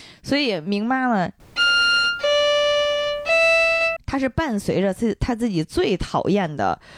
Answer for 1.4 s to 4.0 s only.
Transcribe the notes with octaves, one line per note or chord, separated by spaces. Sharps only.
F6
D5
E5